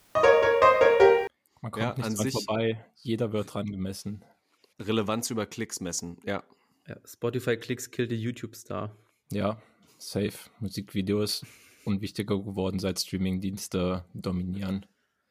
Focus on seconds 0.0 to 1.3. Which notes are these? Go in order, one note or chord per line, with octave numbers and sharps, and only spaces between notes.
D#5
A#4 C#5
A#4 C#5
C5 D#5
A#4 C#5
G4 A#4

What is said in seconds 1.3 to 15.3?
Man kommt ja, nicht an sich vorbei. Jeder wird dran gemessen. Relevanz über Klicks messen, ja. ja Spotify-Klicks killte YouTube-Star. Ja, safe. Musikvideos unwichtiger geworden, seit Streaming-Dienste dominieren.